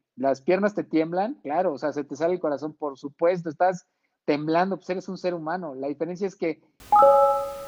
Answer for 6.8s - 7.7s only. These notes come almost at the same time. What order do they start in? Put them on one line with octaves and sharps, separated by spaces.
G#5 D#6 E6 C#5